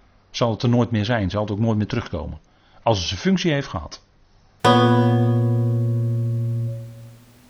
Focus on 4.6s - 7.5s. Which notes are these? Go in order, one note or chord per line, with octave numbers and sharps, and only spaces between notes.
A#2 B3 C#5